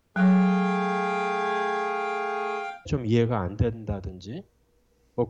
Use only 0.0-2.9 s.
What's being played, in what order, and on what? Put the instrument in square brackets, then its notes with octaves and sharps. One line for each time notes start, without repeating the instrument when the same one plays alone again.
[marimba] F#3 [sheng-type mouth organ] A3 G#4 [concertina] F5 G5